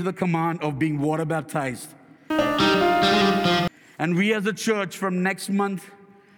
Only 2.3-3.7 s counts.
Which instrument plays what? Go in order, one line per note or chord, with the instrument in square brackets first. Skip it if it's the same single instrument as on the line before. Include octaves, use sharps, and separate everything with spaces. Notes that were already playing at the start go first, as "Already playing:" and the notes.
Already playing: [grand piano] D#4
D4
[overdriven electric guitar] G3 [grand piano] D#4
[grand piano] F4
[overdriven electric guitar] G3
G#3
G3
F3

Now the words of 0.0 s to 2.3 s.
to the command of being water baptized.